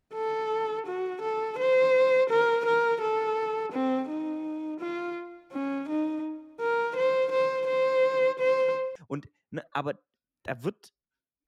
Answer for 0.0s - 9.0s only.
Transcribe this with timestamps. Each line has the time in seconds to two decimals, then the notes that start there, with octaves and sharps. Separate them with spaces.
0.14 A4
0.87 F#4
1.22 A4
1.59 C5
2.29 A#4
2.66 A#4
3.01 A4
3.72 C4
4.09 D#4
4.80 F4
5.52 C#4
5.89 D#4
6.60 A#4
6.96 C5
7.31 C5
7.67 C5
8.40 C5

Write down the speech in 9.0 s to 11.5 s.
Und, ne, aber da wird,